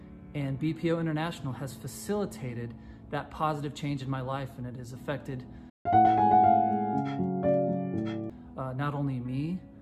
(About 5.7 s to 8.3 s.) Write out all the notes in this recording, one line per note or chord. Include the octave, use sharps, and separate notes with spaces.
F5
A2 F#5
F#5
G#3 G#5
F#5
A2 F5
G#3
C#3
F#3
C#3 D5
F#3
A2